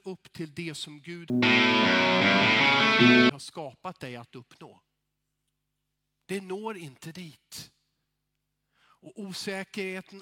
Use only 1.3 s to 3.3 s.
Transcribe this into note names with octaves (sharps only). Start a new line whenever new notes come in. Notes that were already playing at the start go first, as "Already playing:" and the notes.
Already playing: B2
A2
F#2
G2
A2
C#3
A3
B2 A3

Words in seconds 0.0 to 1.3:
upp till det som Gud